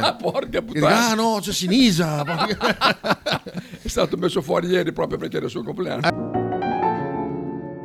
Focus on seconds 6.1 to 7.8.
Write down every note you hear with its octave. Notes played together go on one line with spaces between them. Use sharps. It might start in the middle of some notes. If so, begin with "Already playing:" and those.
Already playing: A#1 F#3 D#4 D#5
A#2
A#1 F#4 F#5
F#3 F#5
A#2 G5
G#5
F3 A4 A5
C#3
D2
F3
D2
C#3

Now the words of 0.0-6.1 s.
Ah, porca puttana. ah no, c'è Sinisa. È stato messo fuori ieri proprio perché era il suo compleanno.